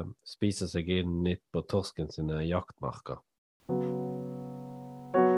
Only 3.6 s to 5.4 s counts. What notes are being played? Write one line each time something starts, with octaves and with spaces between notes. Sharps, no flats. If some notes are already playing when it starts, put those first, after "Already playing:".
C#3 F#3 B3
F#3 B3 F#4 C#5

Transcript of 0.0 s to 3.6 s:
spiser seg inn litt på torsken sine jaktmarker.